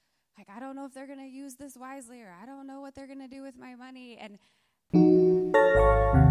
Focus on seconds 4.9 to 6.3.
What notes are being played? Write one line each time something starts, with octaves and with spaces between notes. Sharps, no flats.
F3 D#4 F#4
A4 C#5 A5 F6 A6 A#6
G#1 C#5 F5 A5 C#6
D#2 C3 F#5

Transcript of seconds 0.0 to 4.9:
like, I don't know if they're going to use this wisely or I don't know what they're going to do with my money. And